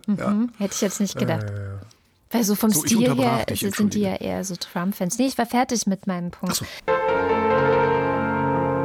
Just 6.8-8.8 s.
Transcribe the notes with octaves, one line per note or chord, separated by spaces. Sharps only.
F3 A4 C5
F#2 A#4
A3 A4
C#3 C5
A#4
A4
F3 A#4
F#2
A3
C#3
F3